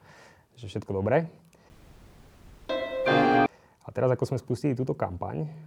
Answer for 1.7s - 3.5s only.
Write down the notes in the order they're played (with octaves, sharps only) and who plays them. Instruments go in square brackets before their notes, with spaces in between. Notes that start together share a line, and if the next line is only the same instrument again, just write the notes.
[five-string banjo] C5 E5
[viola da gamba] B2 D3 F#4 [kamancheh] A#3 G#4 [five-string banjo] F4 F5 [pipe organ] G5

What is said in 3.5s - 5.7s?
A teraz ako sme spustili túto kampaň